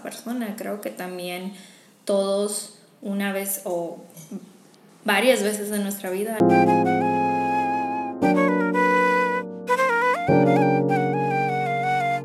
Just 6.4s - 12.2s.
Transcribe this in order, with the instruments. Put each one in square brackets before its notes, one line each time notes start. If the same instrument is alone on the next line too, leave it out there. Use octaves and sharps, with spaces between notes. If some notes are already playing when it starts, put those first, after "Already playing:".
Already playing: [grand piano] A2 F3 G#3 C4 F4
[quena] G5
G#5
F#5
G#5
[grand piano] F#3 A#3 D4 [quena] G5
[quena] C#5
B4
A#4
B4
B4
C5
A#4
B4
F5
[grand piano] C#3 F#3 A#3 D4 [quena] G5
[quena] F5
G#5
G5
G5
F#5
G#5
G5
F#5
F5
F#5
F5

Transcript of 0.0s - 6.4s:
persona. Creo que también todos una vez o varias veces en nuestra vida